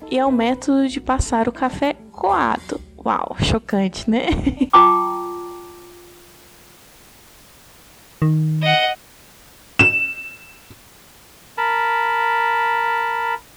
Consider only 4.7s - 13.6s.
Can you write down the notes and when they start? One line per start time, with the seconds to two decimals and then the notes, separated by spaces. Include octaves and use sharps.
4.73 F4 G5 A5 A#5 D6
8.22 D#3
8.63 D#5 F#5
9.79 E7
11.58 A#4 A5 B5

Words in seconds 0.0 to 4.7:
E é o método de passar o café coado. Uau, chocante, né?